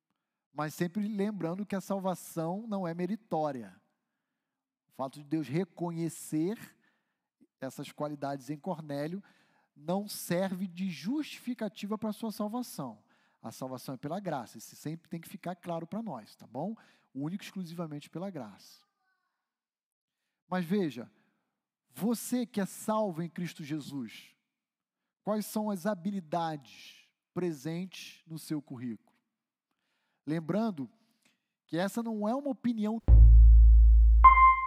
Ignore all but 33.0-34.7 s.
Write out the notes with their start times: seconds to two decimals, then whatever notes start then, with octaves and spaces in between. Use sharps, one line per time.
33.08 A1
34.24 C6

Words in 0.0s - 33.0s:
Mas sempre lembrando que a salvação não é meritória. O fato de Deus reconhecer essas qualidades em Cornélio não serve de justificativa para a sua salvação. A salvação é pela graça. Isso sempre tem que ficar claro para nós, tá bom? Único exclusivamente pela graça. Mas veja, você que é salvo em Cristo Jesus, quais são as habilidades presentes no seu currículo? Lembrando que essa não é uma opinião